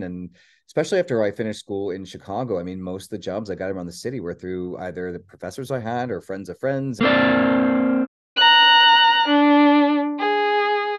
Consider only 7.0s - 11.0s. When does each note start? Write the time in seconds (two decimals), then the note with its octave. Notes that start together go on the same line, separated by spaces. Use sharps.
7.01 A#3 C4 D5
8.37 A#5 F#6
9.28 D4
10.19 G#4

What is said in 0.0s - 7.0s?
And especially after i finished school in chicago i mean most of the jobs i got around the city were through either the professors i had or friends of friends.